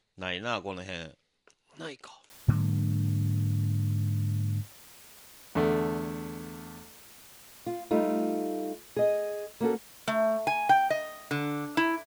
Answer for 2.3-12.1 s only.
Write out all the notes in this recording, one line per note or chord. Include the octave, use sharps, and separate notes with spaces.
G#2 D3 F#3 A#3
E2 D3 A3
F4
G3 A3 D#4 F4
G#4 D#5
A#3 C#4 F#4 A4
A3
G#5
G5
D#5
D3
E4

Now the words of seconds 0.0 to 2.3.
ないな、この辺。ないか。